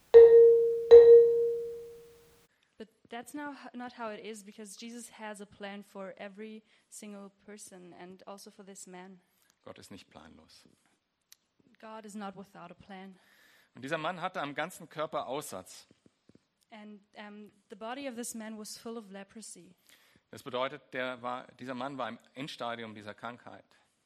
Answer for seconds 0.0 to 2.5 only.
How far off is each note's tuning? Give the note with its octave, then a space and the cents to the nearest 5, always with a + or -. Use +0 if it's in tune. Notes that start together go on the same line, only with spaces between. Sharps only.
A#4 -10
A#4 +5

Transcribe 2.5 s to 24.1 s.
But that's now not how it is because Jesus has a plan for every single person and also for this man. Gott ist nicht planlos. God is not without a plan. Und dieser Mann hatte am ganzen Körper Aussatz. And um, the body of this man was full of leprosy. Das bedeutet, war, dieser Mann war im Endstadium dieser Krankheit.